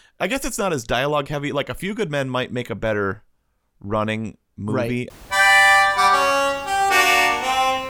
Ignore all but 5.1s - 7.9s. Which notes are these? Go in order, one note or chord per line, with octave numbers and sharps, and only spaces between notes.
D5 G5 B5
G3 F#5 D6
C#4
G4
A#3 D4 F#4
C4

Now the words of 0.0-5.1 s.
I guess it's not as dialogue heavy. Like a few good men might make a better running movie.